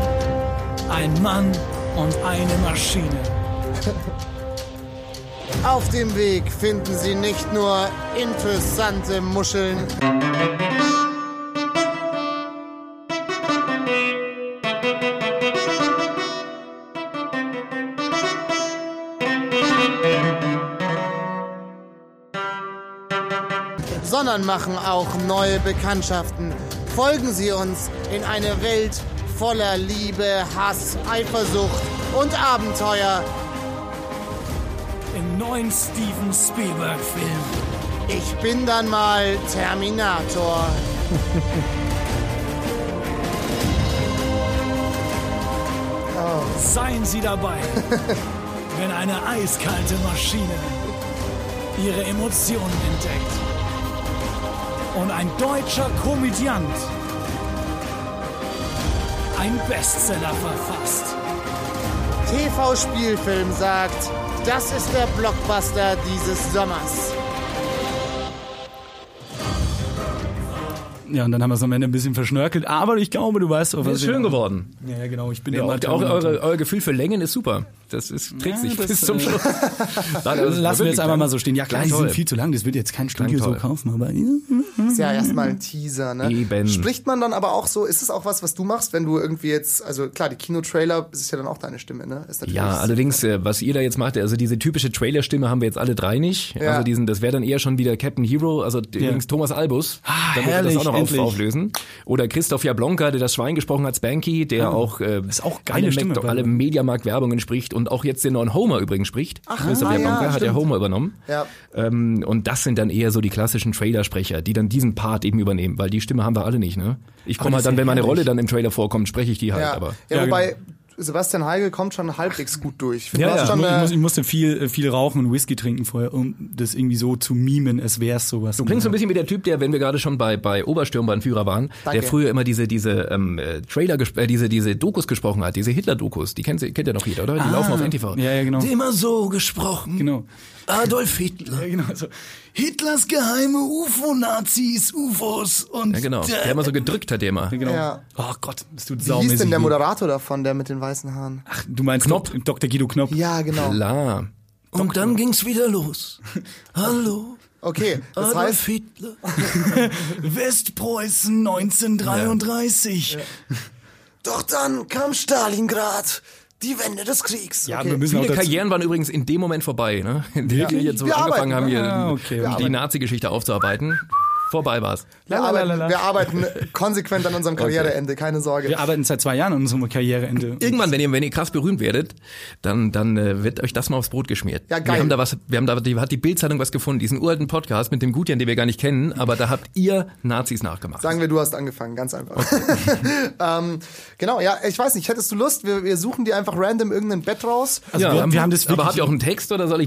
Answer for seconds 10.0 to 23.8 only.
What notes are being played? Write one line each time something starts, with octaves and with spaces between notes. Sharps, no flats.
C3
D3
D3
E3
F#3
C4
D4
D4
E4
E4
D4
E4
F#4
E4
D4
C4
B3
A3
B3
B3
A3
B3
F#4
E4
D4
E4
F#4
E4
D4
C4
B3
C4
D4
E4
F#4
E4
B3
C4
B3
D4
C4
B3
E3
D3
E3
D3
F#3
E3
F#3
G3
G3
G3
G3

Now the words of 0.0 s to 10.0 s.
Ein Mann und eine Maschine. Auf dem Weg finden Sie nicht nur interessante Muscheln,